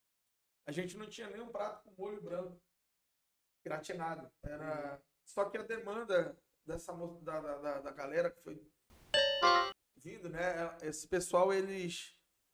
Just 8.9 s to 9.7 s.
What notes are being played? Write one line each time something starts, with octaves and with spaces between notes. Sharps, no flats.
C#5 D5 A5 A#5 F#7
F4 G4 C5 C#6
E6 A#6